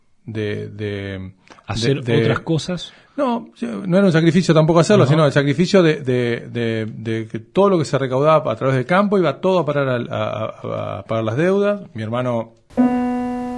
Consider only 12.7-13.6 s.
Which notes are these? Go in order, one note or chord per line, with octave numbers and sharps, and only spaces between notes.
B3